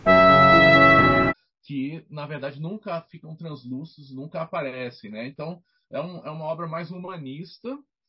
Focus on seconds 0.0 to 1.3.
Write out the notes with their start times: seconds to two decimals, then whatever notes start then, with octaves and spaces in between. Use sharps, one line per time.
0.06 F#2 E5
0.29 C#3
0.52 E3
0.75 C#4
0.98 B1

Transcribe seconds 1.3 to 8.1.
que na verdade nunca ficam translúcidos, nunca aparecem, né? Então é, um, é uma obra mais humanista